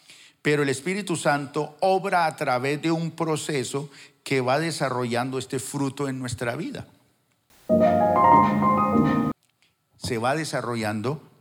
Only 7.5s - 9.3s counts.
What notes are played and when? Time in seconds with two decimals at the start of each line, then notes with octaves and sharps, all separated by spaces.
7.69 G2 F3 A#3 D#5
7.80 D#5
7.85 F5
8.00 G#5
8.16 C6
8.24 A#5
8.31 D2 D3 G#3 C6
8.62 C6
8.77 D#6
8.93 D2 C3 D#3 A#3